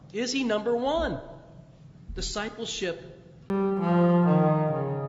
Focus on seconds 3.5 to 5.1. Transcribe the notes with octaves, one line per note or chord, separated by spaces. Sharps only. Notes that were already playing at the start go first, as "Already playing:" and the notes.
Already playing: G3
F3
D#3
C#3